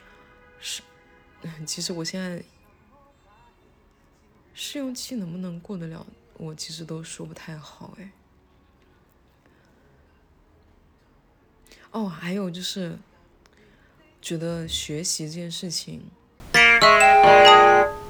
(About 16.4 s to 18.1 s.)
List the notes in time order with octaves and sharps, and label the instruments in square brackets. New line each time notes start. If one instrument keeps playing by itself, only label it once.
[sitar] A#3 [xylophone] A6 B6 C#7
[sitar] G#3 [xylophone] E5 E6 [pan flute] C#6
[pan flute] G5 [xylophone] E7
[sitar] A#2 G#3
[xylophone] G#4 A5 D#6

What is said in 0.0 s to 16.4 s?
是，其实我现在试用期能不能过得了，我其实都说不太好哎。哦，还有就是，觉得学习这件事情